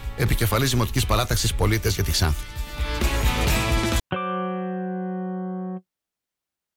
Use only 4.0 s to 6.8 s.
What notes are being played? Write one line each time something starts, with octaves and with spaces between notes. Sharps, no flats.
F#3 C5 D6